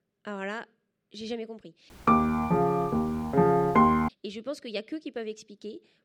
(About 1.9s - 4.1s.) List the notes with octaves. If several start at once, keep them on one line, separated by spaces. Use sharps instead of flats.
D#2 D6
C#3 F3
D#2
C#3 F3
D#2 C6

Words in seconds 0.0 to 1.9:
Alors là, j'ai jamais compris.